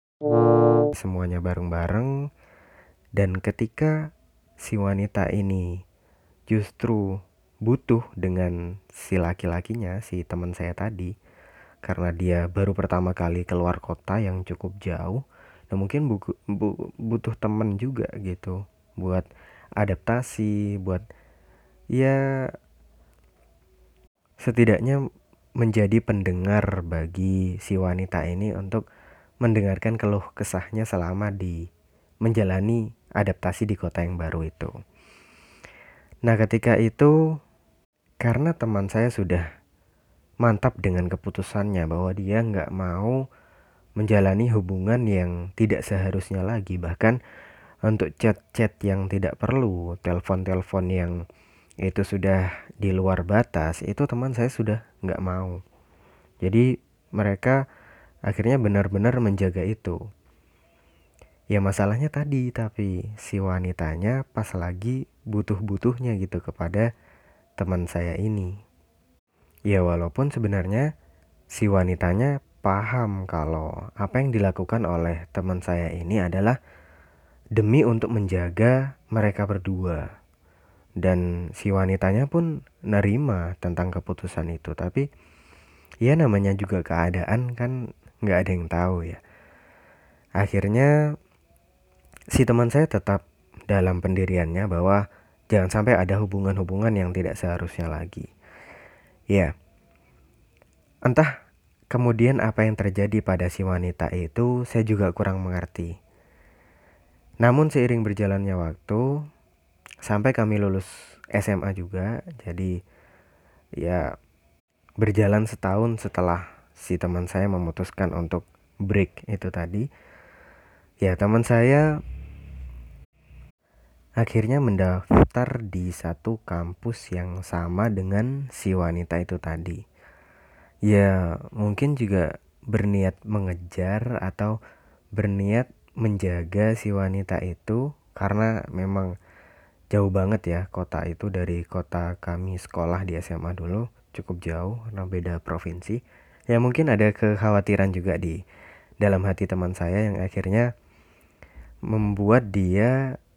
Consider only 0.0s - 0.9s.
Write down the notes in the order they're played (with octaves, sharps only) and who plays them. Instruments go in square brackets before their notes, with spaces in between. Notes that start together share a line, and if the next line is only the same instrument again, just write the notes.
[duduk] A#2 [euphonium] D3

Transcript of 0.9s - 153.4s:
semuanya bareng-bareng. Dan ketika si wanita ini justru butuh dengan si laki-lakinya, si teman saya tadi, karena dia baru pertama kali keluar kota yang cukup jauh, dan mungkin buku, bu, butuh teman juga gitu buat adaptasi, buat ya setidaknya menjadi pendengar bagi si wanita ini untuk mendengarkan keluh kesahnya selama di menjalani adaptasi di kota yang baru itu. Nah, ketika itu karena teman saya sudah mantap dengan keputusannya bahwa dia nggak mau menjalani hubungan yang tidak seharusnya lagi bahkan untuk chat-chat yang tidak perlu, telepon-telepon yang itu sudah di luar batas itu teman saya sudah nggak mau. Jadi mereka akhirnya benar-benar menjaga itu. Ya masalahnya tadi tapi si wanitanya pas lagi butuh-butuhnya gitu kepada teman saya ini. Ya walaupun sebenarnya si wanitanya paham kalau apa yang dilakukan oleh teman saya ini adalah demi untuk menjaga mereka berdua. Dan si wanitanya pun nerima tentang keputusan itu. Tapi ya namanya juga keadaan kan nggak ada yang tahu ya. Akhirnya si teman saya tetap dalam pendiriannya bahwa jangan sampai ada hubungan-hubungan yang tidak seharusnya lagi. Ya. Entah kemudian apa yang terjadi pada si wanita itu saya juga kurang mengerti. Namun seiring berjalannya waktu sampai kami lulus SMA juga jadi ya berjalan setahun setelah si teman saya memutuskan untuk break itu tadi ya teman saya akhirnya mendaftar di satu kampus yang sama dengan si wanita itu tadi. Ya mungkin juga berniat mengejar atau berniat menjaga si wanita itu karena memang jauh banget ya kota itu dari kota kami sekolah di SMA dulu cukup jauh karena beda provinsi. Ya mungkin ada kekhawatiran juga di dalam hati teman saya yang akhirnya membuat dia